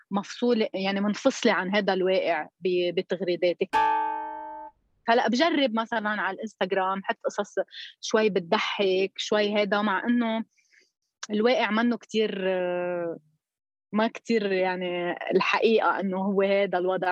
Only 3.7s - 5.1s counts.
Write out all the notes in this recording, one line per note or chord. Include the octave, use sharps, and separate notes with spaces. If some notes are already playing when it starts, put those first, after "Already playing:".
D#4 A4 G#5 D6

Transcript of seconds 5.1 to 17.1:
هلأ بجرب مثلا على الإنستغرام حط قصص شوي بتضحك شوي هذا مع إنه الواقع منه كتير ما كتير يعني الحقيقة إنه هو هذا الوضع.